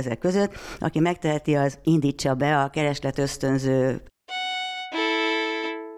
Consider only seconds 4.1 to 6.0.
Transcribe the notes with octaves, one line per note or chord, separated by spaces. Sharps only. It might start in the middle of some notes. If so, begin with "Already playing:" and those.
F#5
E4 A4